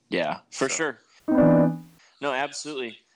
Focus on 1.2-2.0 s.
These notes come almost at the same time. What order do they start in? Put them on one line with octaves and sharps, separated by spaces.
D#4 C4 B3 D4 E3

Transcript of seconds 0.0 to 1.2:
Yeah, for So- sure.